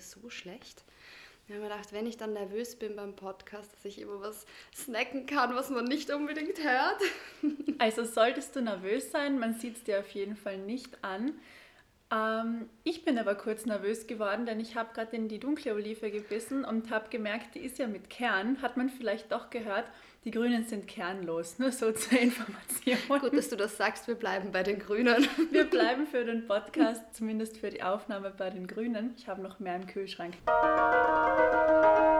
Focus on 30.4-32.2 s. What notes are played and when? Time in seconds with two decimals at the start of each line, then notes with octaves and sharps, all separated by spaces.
30.47 A#3 D#5
30.62 D#4 D5
30.77 A#3 C#5
30.92 A#3 B4
31.04 D#4 C#5
31.15 C#5
31.23 A#3 C5
31.37 D#4 B4
31.52 D#4 A#4
31.68 D#4
31.83 D#4 G#4
31.96 D#4 G#4